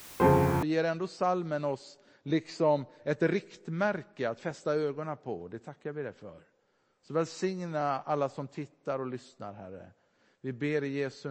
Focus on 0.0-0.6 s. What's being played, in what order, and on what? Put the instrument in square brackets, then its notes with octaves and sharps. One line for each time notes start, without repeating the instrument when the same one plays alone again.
[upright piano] G1 F2 C#3 C5